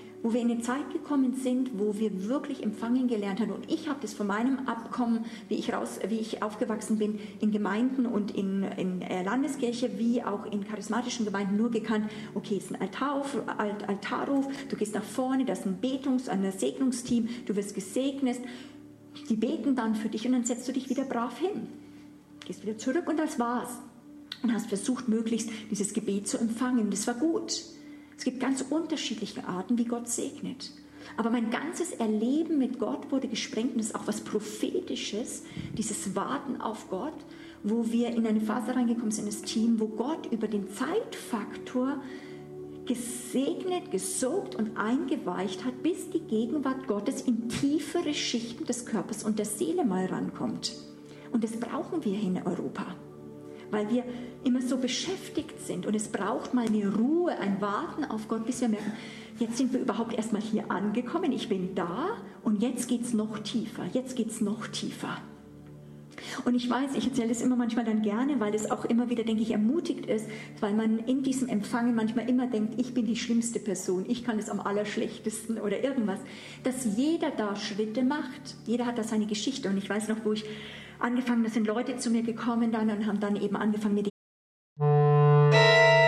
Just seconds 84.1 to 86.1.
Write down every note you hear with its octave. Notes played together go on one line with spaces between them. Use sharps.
D3
A#4 E5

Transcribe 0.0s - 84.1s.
wo wir in eine Zeit gekommen sind, wo wir wirklich empfangen gelernt haben. Und ich habe das von meinem Abkommen, wie ich, raus, wie ich aufgewachsen bin, in Gemeinden und in, in Landeskirche, wie auch in charismatischen Gemeinden nur gekannt, okay, es ist ein Altarruf, Alt, Altarruf, du gehst nach vorne, das ist ein Betungs-, ein Segnungsteam, du wirst gesegnet, die beten dann für dich und dann setzt du dich wieder brav hin. Gehst wieder zurück und das war's. Und hast versucht, möglichst dieses Gebet zu empfangen. Das war gut. Es gibt ganz unterschiedliche Arten, wie Gott segnet. Aber mein ganzes Erleben mit Gott wurde gesprengt und ist auch was Prophetisches, dieses Warten auf Gott, wo wir in eine Phase reingekommen sind, das Team, wo Gott über den Zeitfaktor gesegnet, gesogt und eingeweicht hat, bis die Gegenwart Gottes in tiefere Schichten des Körpers und der Seele mal rankommt. Und das brauchen wir in Europa weil wir immer so beschäftigt sind und es braucht mal eine Ruhe, ein Warten auf Gott, bis wir merken, jetzt sind wir überhaupt erstmal hier angekommen, ich bin da und jetzt geht es noch tiefer, jetzt geht es noch tiefer. Und ich weiß, ich erzähle das immer manchmal dann gerne, weil das auch immer wieder, denke ich, ermutigt ist, weil man in diesem Empfangen manchmal immer denkt, ich bin die schlimmste Person, ich kann es am allerschlechtesten oder irgendwas, dass jeder da Schritte macht. Jeder hat da seine Geschichte. Und ich weiß noch, wo ich angefangen, da sind Leute zu mir gekommen dann und haben dann eben angefangen, mir die